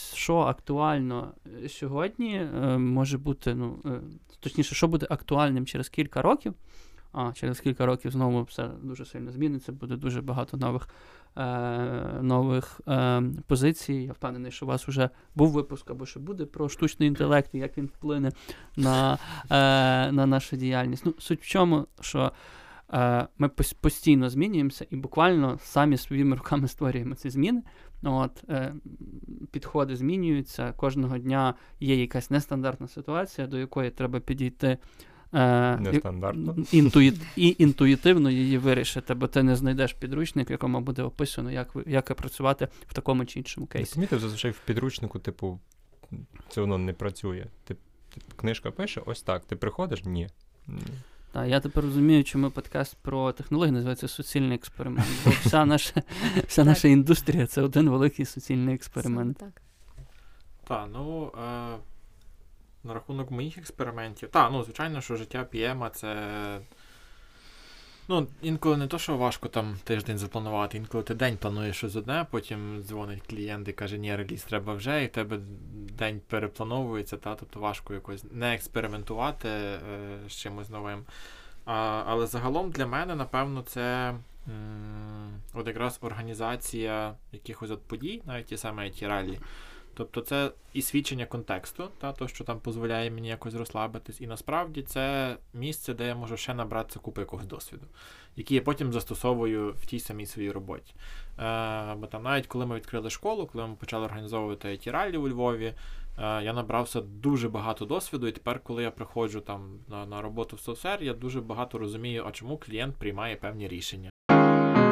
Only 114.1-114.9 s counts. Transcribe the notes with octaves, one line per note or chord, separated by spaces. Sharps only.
D#3 G#3 C#4 F4
B2 G#3